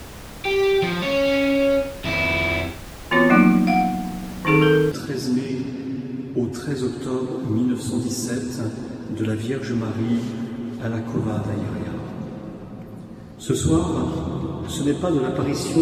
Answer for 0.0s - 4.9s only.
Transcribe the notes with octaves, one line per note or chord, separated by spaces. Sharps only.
G4
F3
C#4 C#5
F2 E4
E3 B3 C4 F4 F#4 C#5
F3 F#3 A#3 D#4 D5
F5 F#5
D#3 C4 D#4 G#4 A4
A4 A#4